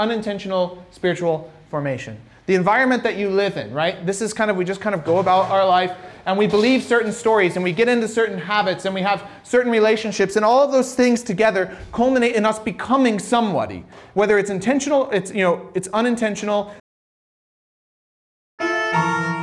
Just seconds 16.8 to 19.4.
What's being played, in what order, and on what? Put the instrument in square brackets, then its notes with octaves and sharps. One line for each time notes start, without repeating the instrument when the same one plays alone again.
[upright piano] E4 F4 [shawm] A4
[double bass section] E3 F3 [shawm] A#4 [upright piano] A5 A#5 C#6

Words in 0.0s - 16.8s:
unintentional spiritual formation. The environment that you live in, right? This is kind of, we just kind of go about our life and we believe certain stories and we get into certain habits and we have certain relationships and all of those things together culminate in us becoming somebody. Whether it's intentional, it's, you know, it's unintentional,